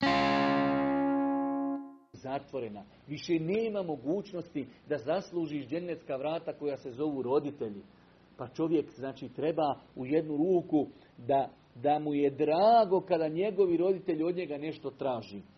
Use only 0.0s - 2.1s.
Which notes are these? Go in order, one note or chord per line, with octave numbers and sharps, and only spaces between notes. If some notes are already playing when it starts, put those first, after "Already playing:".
C#4 F4